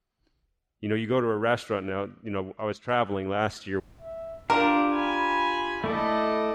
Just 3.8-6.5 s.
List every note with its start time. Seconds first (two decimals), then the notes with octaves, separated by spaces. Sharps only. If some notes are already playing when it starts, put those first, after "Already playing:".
4.01 E5
4.50 D4 F4 G4 A#4 F5
4.94 G#5 B5
5.84 A3 E4 A4 D5 D#5